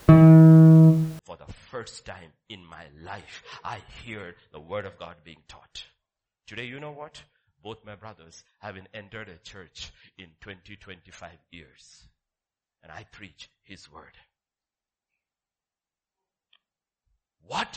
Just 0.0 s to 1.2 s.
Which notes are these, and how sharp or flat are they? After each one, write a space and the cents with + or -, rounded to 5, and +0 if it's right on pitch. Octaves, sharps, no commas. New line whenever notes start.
E3 -45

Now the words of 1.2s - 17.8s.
for the first time in my life. I hear the word of God being taught. Today, you know what? both my brothers, haven't entered a church in 20, 25 years. And I preach His word. What